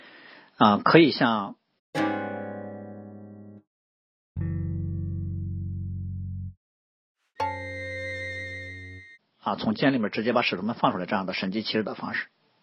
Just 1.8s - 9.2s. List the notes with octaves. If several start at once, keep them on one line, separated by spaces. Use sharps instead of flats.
G#2 D#3 G3 B3 C#4 C5
F#1 E3
F#2 C#4 C5 C#5 A5 A#6 C7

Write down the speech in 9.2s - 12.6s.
啊从监里面直接把使徒们放出来这样的神迹奇事的方式